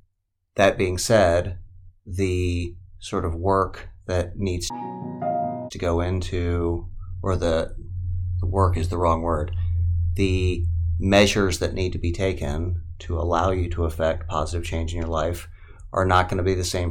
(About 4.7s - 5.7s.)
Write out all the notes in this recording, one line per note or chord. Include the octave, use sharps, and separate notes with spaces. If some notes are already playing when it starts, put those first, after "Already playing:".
Already playing: B2 G#5 A#5
F#3
B2
B2 D#5 F5
B2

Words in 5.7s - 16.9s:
to go into, or the, the work is the wrong word, the measures that need to be taken to allow you to affect positive change in your life are not going to be the same